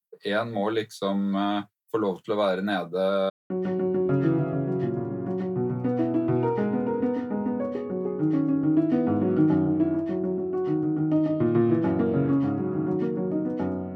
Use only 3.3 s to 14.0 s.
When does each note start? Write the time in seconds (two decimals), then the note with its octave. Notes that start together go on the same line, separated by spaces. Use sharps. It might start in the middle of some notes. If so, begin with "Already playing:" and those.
3.50 F#3
3.65 F#3
3.79 F#3
3.94 F#3
4.09 C#3
4.23 E3
4.39 E3
4.53 C#3
4.67 F#3
4.82 A#2
4.97 A#2
5.11 F#3
5.26 F#3
5.40 F#3
5.56 B2
5.70 B2
5.84 B3
5.99 E4
6.14 E4
6.28 B2
6.43 A#4
6.57 G#3
6.73 B3
6.87 A#4
7.02 B3
7.16 B3
7.31 G#3
7.46 B3
7.60 C#5
7.75 G#4
7.90 F#3
8.05 G#4
8.19 D#3
8.33 C#4
8.48 C#4
8.63 D#3
8.77 E4
8.92 B3
9.07 G#2
9.21 F#3
9.36 D#3
9.50 F#2
9.65 D#3
9.80 E4
9.94 E4
10.09 F#3
10.23 F#3
10.38 F#3
10.53 F#4
10.67 D#3
10.83 D#3
10.96 D#3
11.12 D#4
11.26 D#4
11.40 A#2
11.55 A#2
11.70 E3
11.84 F#2
11.99 A#3
12.14 C#3
12.29 C#4
12.43 G#2
12.58 F#3
12.73 D#3
12.86 F#3
13.01 A#3
13.17 F#3
13.31 D#4
13.45 B3
13.60 F#2